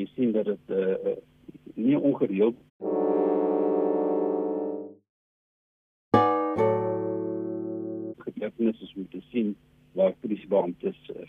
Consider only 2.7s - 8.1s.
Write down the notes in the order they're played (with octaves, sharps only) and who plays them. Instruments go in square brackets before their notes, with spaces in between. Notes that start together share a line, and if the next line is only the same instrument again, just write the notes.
[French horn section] G#2 F#3 G3 D4 G4 A4
[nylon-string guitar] D#4 B4 D5 F#5 G#5
A2 F#3 A4 D5